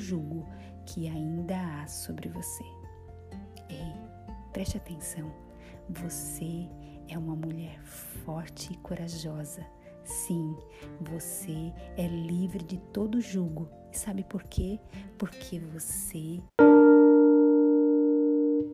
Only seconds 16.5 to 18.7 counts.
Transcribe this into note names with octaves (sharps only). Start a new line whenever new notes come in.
D4 A#4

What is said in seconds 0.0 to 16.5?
jugo que ainda há sobre você. Ei, preste atenção. Você é uma mulher forte e corajosa. Sim, você é livre de todo jugo. E sabe por quê? Porque você